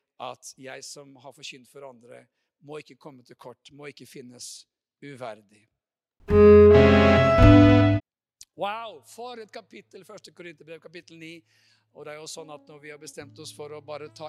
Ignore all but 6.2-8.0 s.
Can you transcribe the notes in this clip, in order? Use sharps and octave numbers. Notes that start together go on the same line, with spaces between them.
F2 G#3
C3 G#3 C#4 E5
G#2 B3 D4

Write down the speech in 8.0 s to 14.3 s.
Wow, for et kapittel! Første Korinterbrev, kapittel 9. Og det er jo sånn at Når vi har bestemt oss for å bare ta